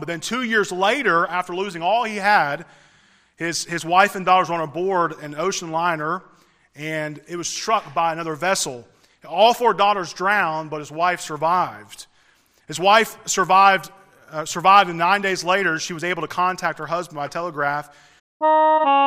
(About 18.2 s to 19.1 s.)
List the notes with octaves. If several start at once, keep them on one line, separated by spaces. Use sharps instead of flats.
D#4
D#4
C#4